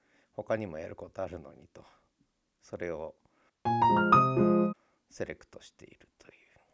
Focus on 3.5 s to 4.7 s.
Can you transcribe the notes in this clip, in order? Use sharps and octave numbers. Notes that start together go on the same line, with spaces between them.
A#2 G#5
A#5
F3 G#3
F6
C3 D#6
F3 G#3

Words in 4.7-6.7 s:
セレクトしているという